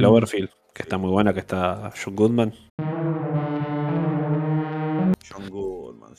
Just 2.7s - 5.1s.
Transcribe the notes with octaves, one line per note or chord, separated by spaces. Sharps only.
D#3
E3
D#3
D3
D3
D3
E3
D#3
D3
D#3
F#3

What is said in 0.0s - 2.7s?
Cloverfield, que está muy buena, que está John Goodman.